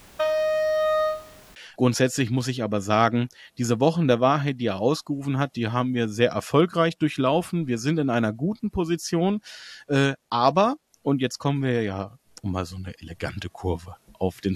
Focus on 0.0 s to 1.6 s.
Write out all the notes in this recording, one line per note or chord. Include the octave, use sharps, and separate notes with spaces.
D#5